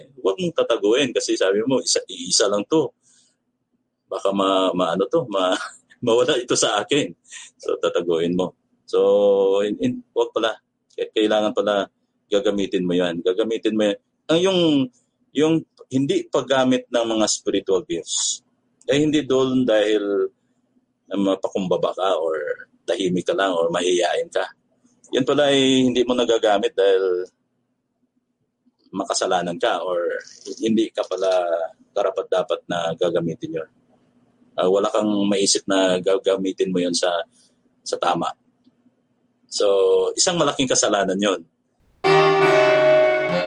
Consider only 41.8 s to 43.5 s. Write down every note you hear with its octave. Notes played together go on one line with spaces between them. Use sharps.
D#3 D4 F4 G4
C#3 D#4 E4 F#4
F2 F3